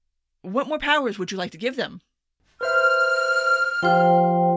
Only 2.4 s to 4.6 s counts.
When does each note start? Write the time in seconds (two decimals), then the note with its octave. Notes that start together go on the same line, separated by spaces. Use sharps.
2.61 B4 C5 E5 F6
3.83 F3 F4 G4 C5 G5